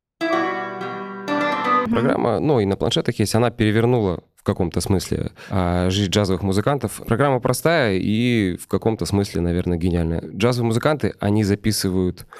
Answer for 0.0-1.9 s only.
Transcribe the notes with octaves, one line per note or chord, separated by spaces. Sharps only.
E4
B2 G3 F#4
B2 G3
B2 G3 D4
D4
C4
B3